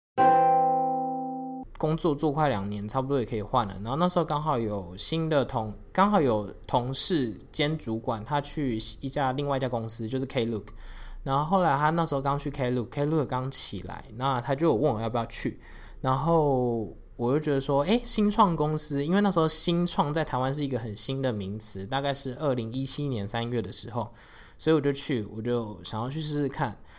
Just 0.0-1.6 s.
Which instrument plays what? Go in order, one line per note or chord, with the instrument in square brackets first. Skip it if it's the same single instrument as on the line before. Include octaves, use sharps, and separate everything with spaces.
[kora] E3 C4